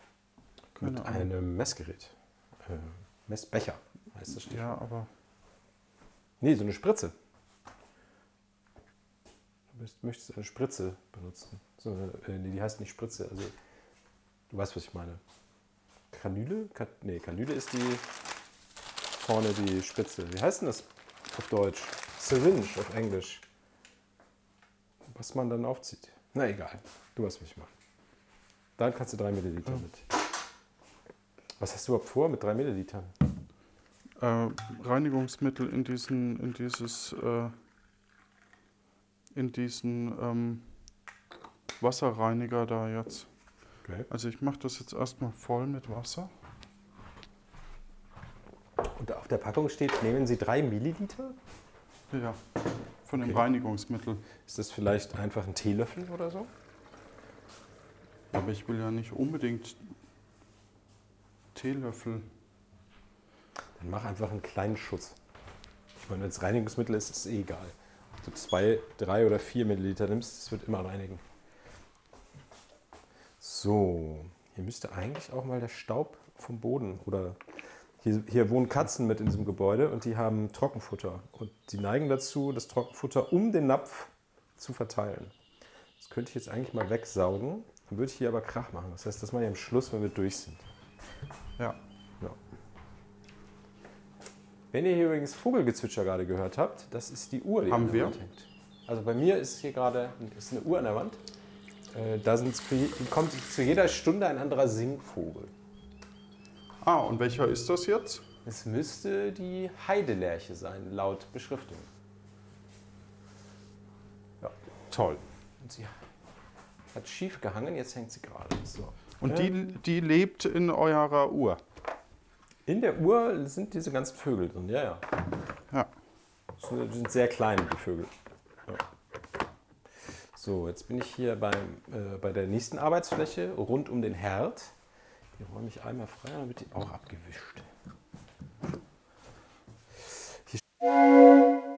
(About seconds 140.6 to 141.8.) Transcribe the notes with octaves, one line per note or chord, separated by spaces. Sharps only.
C#4 B4 F5